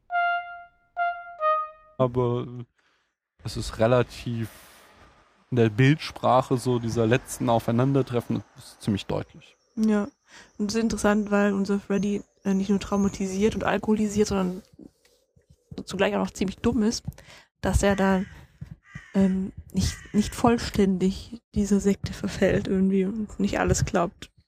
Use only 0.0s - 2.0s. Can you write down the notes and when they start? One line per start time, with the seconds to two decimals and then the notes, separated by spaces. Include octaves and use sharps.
0.12 F5
0.97 F5
1.41 D#5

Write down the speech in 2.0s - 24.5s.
aber es ist relativ in der Bildsprache so dieser letzten Aufeinandertreffen ist ziemlich deutlich. ja. Und das ist interessant, weil unser Freddy äh, nicht nur traumatisiert und alkoholisiert, sondern zugleich auch noch ziemlich dumm ist, dass er dann ähm, nicht, nicht vollständig dieser Sekte verfällt irgendwie und nicht alles glaubt,